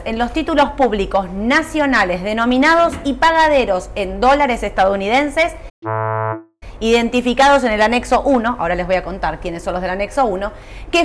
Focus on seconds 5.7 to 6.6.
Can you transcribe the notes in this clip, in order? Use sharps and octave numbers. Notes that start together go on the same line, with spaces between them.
A2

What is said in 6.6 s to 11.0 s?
identificados en el anexo 1, ahora les voy a contar quiénes son los del anexo 1, que